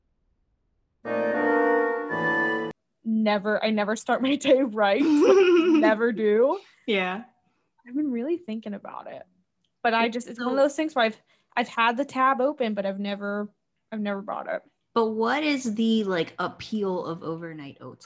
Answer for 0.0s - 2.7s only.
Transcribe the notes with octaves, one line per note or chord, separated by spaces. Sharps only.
F2 A#2 A3 A#3 D#4 D5
A#3 B3 C#4 D4 F#4 A#4
D2 A2 E3 A#3 A5 B5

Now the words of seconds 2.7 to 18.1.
never I never start my day right. never do. Yeah. I've been really thinking about it. But I just it's one of those things where I've I've had the tab open, but I've never I've never bought it. But what is the like appeal of overnight oats?